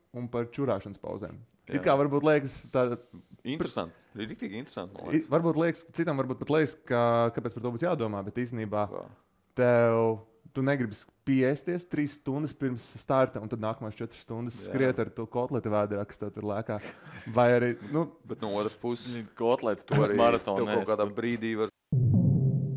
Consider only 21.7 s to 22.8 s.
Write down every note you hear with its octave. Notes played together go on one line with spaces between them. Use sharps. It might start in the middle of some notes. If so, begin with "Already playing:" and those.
B2
G#2
F3
C3
C3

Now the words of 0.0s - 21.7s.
un par čurāšanas pauzēm. It kā varbūt liekas, tāda interesanti. Ir rīktīgi interesanti. Varbūt liekas, citam varbūt pat liekas, ka, kāpēc par to būtu jādomā, bet īstenībā tev. Tu negribi piesties trīs stundas pirms starta, un tad nākamās četras stundas Jā. skriet ar to kotletu vēdā, kas tev tur lēkā. Vai arī, nu, bet no otras puses, kotletu to arī maratonu kaut kādā brīdī var